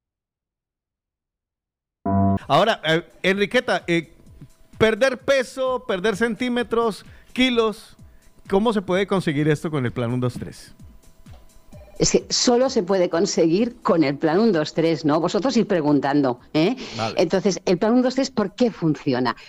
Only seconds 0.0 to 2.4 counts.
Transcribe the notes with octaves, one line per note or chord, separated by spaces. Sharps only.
G2